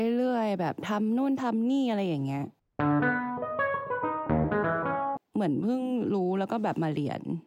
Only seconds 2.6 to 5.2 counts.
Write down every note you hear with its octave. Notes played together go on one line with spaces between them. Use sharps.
D3
B3
D#5
C#5
C#5
B4
D#4
D#2
G#3
E3
C#4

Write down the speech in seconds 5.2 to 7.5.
เหมือนเพิ่งรู้แล้วก็แบบมาเรียน